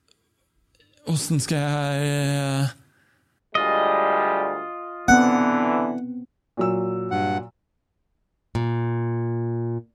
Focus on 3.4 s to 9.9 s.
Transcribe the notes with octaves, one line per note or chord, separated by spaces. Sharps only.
D2 G3 G#3 F4 D#5
D3 E3 B3 C4 F#5
A#2 F#3 E6
G2 F#5
A#2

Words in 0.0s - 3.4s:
Åssen skal jeg